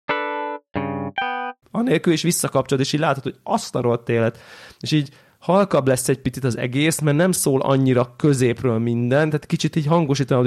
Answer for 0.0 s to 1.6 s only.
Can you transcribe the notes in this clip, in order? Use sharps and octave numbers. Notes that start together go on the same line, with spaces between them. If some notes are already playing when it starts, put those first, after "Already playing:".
D4 A4 B4
G2 C#3
B3 G5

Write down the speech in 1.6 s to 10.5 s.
anélkül, és visszakapcsolod, és így látod, hogy azt a rohadt élet. És így halkabb lesz egy picit az egész, mert nem szól annyira középről minden, tehát kicsit így hangosítanod